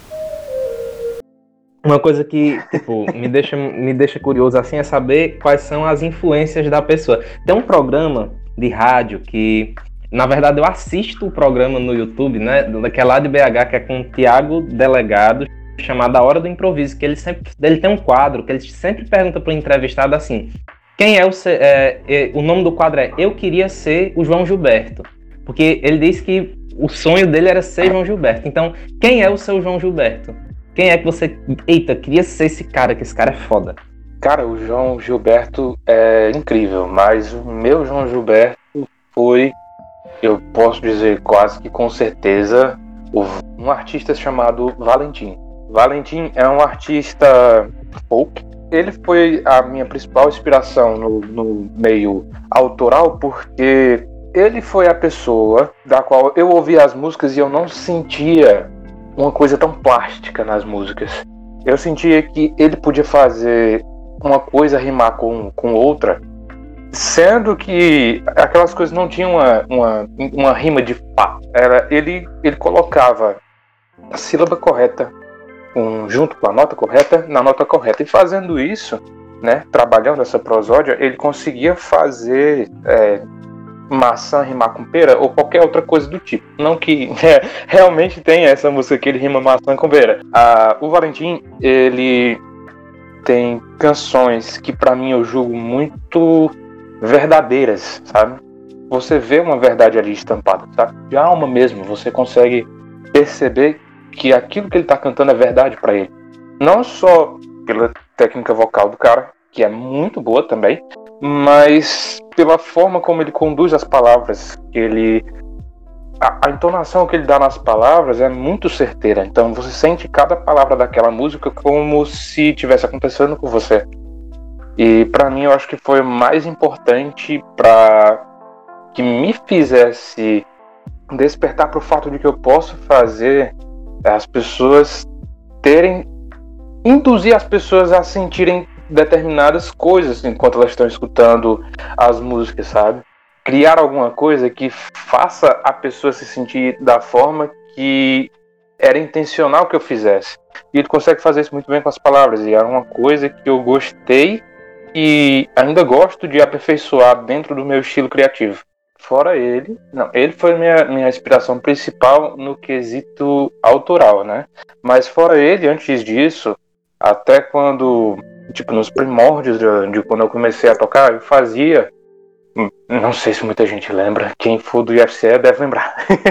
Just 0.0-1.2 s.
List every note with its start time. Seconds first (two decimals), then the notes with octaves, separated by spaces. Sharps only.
0.11 D#5
0.29 D5
0.48 C5
0.66 A#4
1.02 A#4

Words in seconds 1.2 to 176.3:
uma coisa que, tipo, me deixa, me deixa curioso assim é saber quais são as influências da pessoa. Tem um programa de rádio que, na verdade, eu assisto o programa no YouTube, né? Que é lá de BH, que é com o Tiago Delegado, chamado A Hora do Improviso, que ele sempre ele tem um quadro que ele sempre pergunta para o entrevistado assim: quem é o. É, é, o nome do quadro é Eu Queria Ser o João Gilberto. Porque ele disse que o sonho dele era ser João Gilberto. Então, quem é o seu João Gilberto? Quem é que você. Eita, queria ser esse cara, que esse cara é foda. Cara, o João Gilberto é incrível, mas o meu João Gilberto foi, eu posso dizer quase que com certeza, um artista chamado Valentim. Valentim é um artista folk. Ele foi a minha principal inspiração no, no meio autoral porque ele foi a pessoa da qual eu ouvia as músicas e eu não sentia uma coisa tão plástica nas músicas. Eu sentia que ele podia fazer uma coisa rimar com, com outra, sendo que aquelas coisas não tinham uma, uma, uma rima de pá. Era, ele, ele colocava a sílaba correta um, junto com a nota correta na nota correta. E fazendo isso, né, trabalhando essa prosódia, ele conseguia fazer é, maçã rimar com pera ou qualquer outra coisa do tipo. Não que é, realmente tem essa música que ele rima maçã com pera. Ah, o Valentim, ele tem canções que para mim eu julgo muito verdadeiras, sabe? Você vê uma verdade ali estampada, sabe? De alma mesmo, você consegue perceber que aquilo que ele tá cantando é verdade para ele. Não só pela técnica vocal do cara, que é muito boa também, mas pela forma como ele conduz as palavras, ele a, a, entonação que ele dá nas palavras é muito certeira. Então você sente cada palavra daquela música como se tivesse acontecendo com você. E para mim eu acho que foi mais importante para que me fizesse despertar para o fato de que eu posso fazer as pessoas terem induzir as pessoas a sentirem determinadas coisas enquanto elas estão escutando as músicas, sabe? Criar alguma coisa que faça a pessoa se sentir da forma que era intencional que eu fizesse. E ele consegue fazer isso muito bem com as palavras. E era uma coisa que eu gostei e ainda gosto de aperfeiçoar dentro do meu estilo criativo. Fora ele, não, ele foi minha, minha inspiração principal no quesito autoral, né? Mas fora ele, antes disso, até quando tipo, nos primórdios de, de, quando eu comecei a tocar, eu fazia. Não sei se muita gente lembra, quem for do UFC deve lembrar.